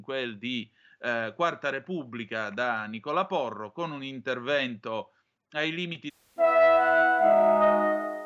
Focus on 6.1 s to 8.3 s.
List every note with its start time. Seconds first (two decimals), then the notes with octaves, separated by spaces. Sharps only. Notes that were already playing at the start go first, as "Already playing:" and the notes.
6.38 B3 E4 E5
6.78 F#5
7.19 G#3 D#4 F#4 E5
7.59 D#5